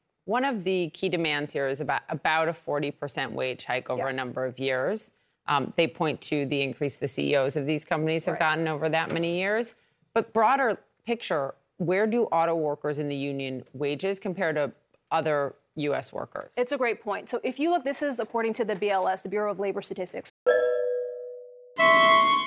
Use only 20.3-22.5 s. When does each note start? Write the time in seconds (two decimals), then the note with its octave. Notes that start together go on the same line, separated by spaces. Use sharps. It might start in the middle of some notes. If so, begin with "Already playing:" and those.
20.47 B4 D5 D#5
21.79 E5 C6 C#6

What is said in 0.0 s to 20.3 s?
One of the key demands here is about about a 40% wage hike over a number of years. Um, they point to the increase the CEOs of these companies have gotten over that many years. But broader picture, where do auto workers in the union wages compare to other U.S. workers? It's a great point. So if you look, this is according to the BLS, the Bureau of Labor Statistics,